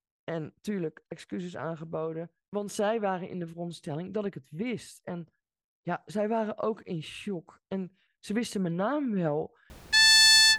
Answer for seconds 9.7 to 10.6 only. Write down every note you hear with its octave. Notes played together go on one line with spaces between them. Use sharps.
A5